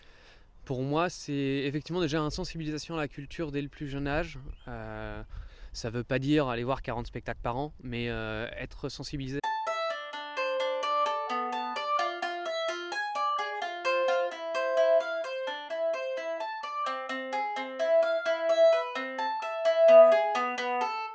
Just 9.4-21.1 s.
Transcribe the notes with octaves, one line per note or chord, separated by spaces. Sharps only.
A5
E5
D4
D4
C5
D4
D5
A4
B3
A5
D5
F4
F4
E5
F4
G#5
D5
G#4
F4
C5
F4
E4
C5
E4
F5
C5
D4
E4
C5
E4
A5
D5
C4
C4
G#4
C4
E4
F5
E4
E5
B4
C4
A5
E5
E4
B3
G#4
B3
B3
A4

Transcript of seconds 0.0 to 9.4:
Pour moi, c'est effectivement déjà une sensibilisation à la culture dès le plus jeune âge. Euh, ça ne veut pas dire aller voir 40 spectacles par an, mais euh, être sensibilisé